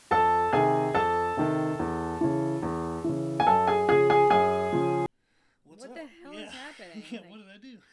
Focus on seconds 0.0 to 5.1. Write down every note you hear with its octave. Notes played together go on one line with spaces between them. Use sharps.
F2 A4 A5
C3 D#3 G#4 G#5
F2 A4 A5
C3 D#3
E2
C#3 E3
E2
C#3 E3
G#5
F#2 A4 A5
G#4 G#5
C#3 F3 G#4 G#5
G#4 G#5
F#2 G#4 G#5
C#3 F3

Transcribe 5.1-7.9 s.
What's what up? the hell is happening? yeah, Like- what did I do?